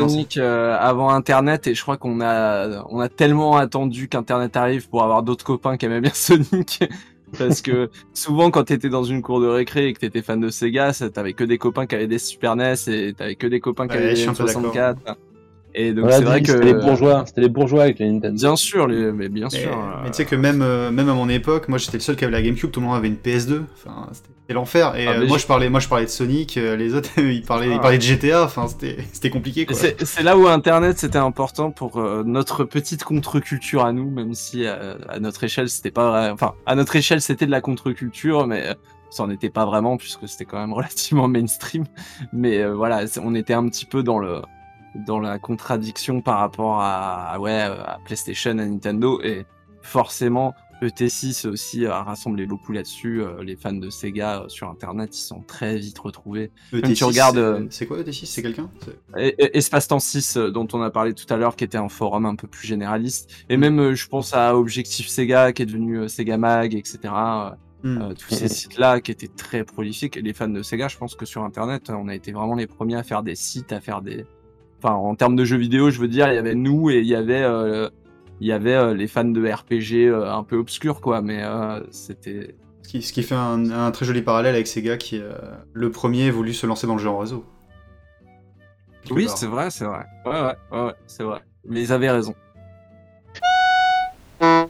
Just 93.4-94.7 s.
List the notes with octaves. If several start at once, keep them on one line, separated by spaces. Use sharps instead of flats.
F#5
E3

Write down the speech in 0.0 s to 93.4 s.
Sonic euh, avant Internet et je crois qu'on a on a tellement attendu qu'Internet arrive pour avoir d'autres copains qui aimaient bien Sonic. Parce que souvent quand t'étais dans une cour de récré et que t'étais fan de Sega, t'avais que des copains qui avaient des Super NES et t'avais que des copains qui Ouais, avaient des suis un peu N64. Et donc Voilà, c'est vrai que c'était les bourgeois, c'était les bourgeois avec la Nintendo. bien sûr, les, mais bien Mais, sûr. euh, mais tu sais que même, euh, même à mon époque, moi j'étais le seul qui avait la GameCube, tout le monde avait une PS2. Enfin, c'était l'enfer. Et Ah, euh, moi, je- parlais, moi je parlais de Sonic, euh, les autres ils parlaient, ils Ah. parlaient de GTA. Enfin, c'était c'était compliqué quoi. C'est c'est là où Internet c'était important pour euh, notre petite contre-culture à nous, même si euh, à notre échelle c'était pas vrai. Enfin, à notre échelle c'était de la contre-culture, mais euh, ça en était pas vraiment puisque c'était quand même relativement mainstream. Mais euh, voilà, on était un petit peu dans le dans la contradiction par rapport à ouais à PlayStation, à Nintendo et forcément ET6 aussi a rassemblé beaucoup là-dessus. Euh, les fans de Sega euh, sur Internet, ils sont très vite retrouvés. ET6, tu regardes, c'est- euh, quoi ET6 C'est quelqu'un? C'est- Et- et- Espace Temps 6 euh, dont on a parlé tout à l'heure qui était un forum un peu plus généraliste et Mm. même je pense à Objectif Sega qui est devenu Sega Mag etc euh, tous ces sites là qui étaient très prolifiques et les fans de Sega je pense que sur internet on a été vraiment les premiers à faire des sites à faire des enfin en termes de jeux vidéo je veux dire il y avait nous et il y avait euh, il y avait euh, les fans de RPG euh, un peu obscurs quoi mais euh, c'était Ce qui, ce qui fait un, un très joli parallèle avec Sega qui est euh, le premier voulu se lancer dans le jeu en réseau. Oui c'est vrai c'est vrai ouais ouais ouais, ouais c'est vrai mais ils avaient raison